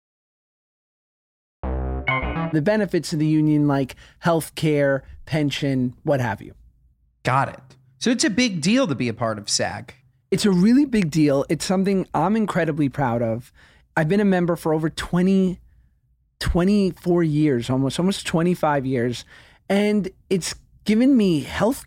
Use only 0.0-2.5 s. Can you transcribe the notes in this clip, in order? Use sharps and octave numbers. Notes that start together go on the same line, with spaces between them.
C2
C3 F#5 C6
B1 D4 D#4 F#5
E3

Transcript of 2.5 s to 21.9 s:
the benefits of the union, like health care, pension, what have you. Got it. So it's a big deal to be a part of SAG. It's a really big deal. It's something I'm incredibly proud of. I've been a member for over 20, 24 years, almost, almost 25 years. And it's given me health